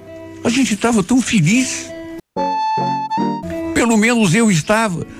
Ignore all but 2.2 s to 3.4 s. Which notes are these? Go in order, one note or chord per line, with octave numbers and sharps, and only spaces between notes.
F#3 A#3 C#4 A5
C#3 F#3 A#3 C#4 F4
A5
D#3 G3 A#3 D4 F4 A#5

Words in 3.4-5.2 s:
Pelo menos eu estava.